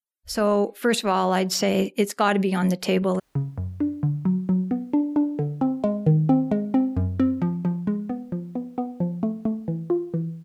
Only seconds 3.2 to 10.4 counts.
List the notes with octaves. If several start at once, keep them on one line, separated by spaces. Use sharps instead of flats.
C#3
F#2
D4
D3
F#3
F#3
B3
D4
D4
D3
C4
G#3
D#3
C4
G#3
C4
F#2
C4
F3
F3
G#3
B3
F3
B3
B3
F3
A3
A3
E3
F4
E3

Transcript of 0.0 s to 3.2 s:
So, first of all, I'd say it's got to be on the table.